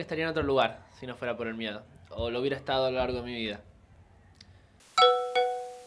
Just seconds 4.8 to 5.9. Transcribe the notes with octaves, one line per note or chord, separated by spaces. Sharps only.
B4 F#5 E6
B4 F#5